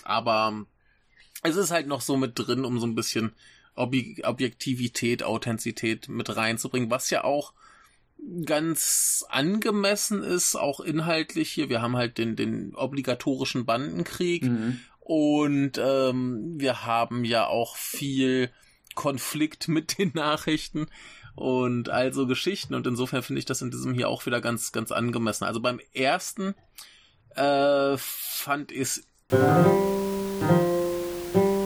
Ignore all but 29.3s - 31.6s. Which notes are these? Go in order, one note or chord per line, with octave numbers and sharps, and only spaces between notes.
C3
D3
D#3
F3
G3
D#3
F3
G3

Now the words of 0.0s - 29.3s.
Aber es ist halt noch so mit drin, um so ein bisschen Ob Objektivität, Authentizität mit reinzubringen, was ja auch ganz angemessen ist, auch inhaltlich hier. Wir haben halt den, den obligatorischen Bandenkrieg mhm. und ähm, wir haben ja auch viel Konflikt mit den Nachrichten und also Geschichten. Und insofern finde ich das in diesem hier auch wieder ganz, ganz angemessen. Also beim ersten äh, fand ich es